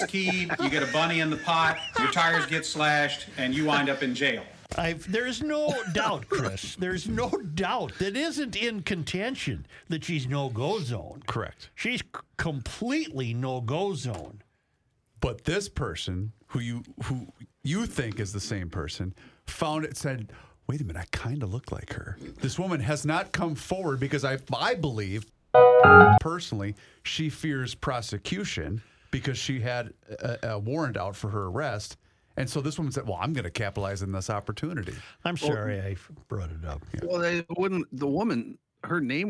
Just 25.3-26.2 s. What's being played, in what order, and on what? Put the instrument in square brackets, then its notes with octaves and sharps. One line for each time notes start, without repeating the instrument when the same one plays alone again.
[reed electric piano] B4 D#5 F#5
F#2 G#4 G5 G#5 D#6 F6
G#2 F#5 G#5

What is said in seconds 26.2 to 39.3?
personally she fears prosecution because she had a, a warrant out for her arrest, and so this woman said, "Well, I'm going to capitalize on this opportunity." I'm sorry I brought it up. Well, they wouldn't. The woman, her name